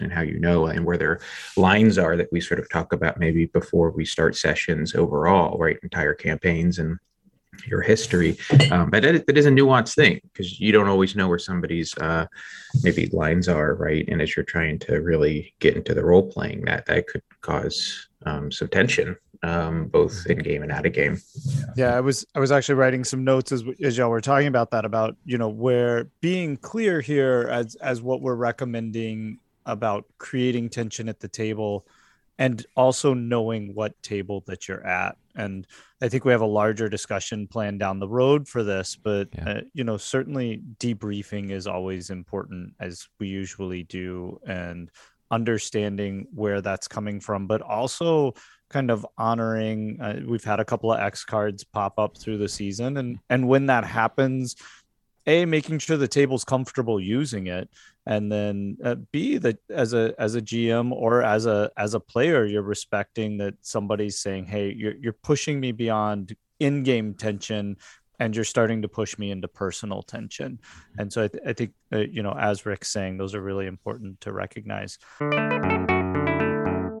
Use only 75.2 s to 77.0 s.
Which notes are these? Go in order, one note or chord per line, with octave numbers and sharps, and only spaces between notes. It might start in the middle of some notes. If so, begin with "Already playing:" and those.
Already playing: D3
D5
A3
B4
F#2
A4
F#2 F#4
D3
E4
A3
F#2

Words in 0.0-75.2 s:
and how you know and where their lines are that we sort of talk about maybe before we start sessions overall, right, entire campaigns and your history. Um, but it, it is a nuanced thing because you don't always know where somebody's uh, maybe lines are, right? And as you're trying to really get into the role playing, that that could cause um, some tension, um, both in game and out of game. Yeah, I was I was actually writing some notes as as y'all were talking about that about you know where being clear here as as what we're recommending about creating tension at the table and also knowing what table that you're at and i think we have a larger discussion plan down the road for this but yeah. uh, you know certainly debriefing is always important as we usually do and understanding where that's coming from but also kind of honoring uh, we've had a couple of x cards pop up through the season and and when that happens a making sure the table's comfortable using it and then uh, b that as a as a gm or as a as a player you're respecting that somebody's saying hey you're, you're pushing me beyond in-game tension and you're starting to push me into personal tension. And so i, th- I think uh, you know as rick's saying those are really important to recognize.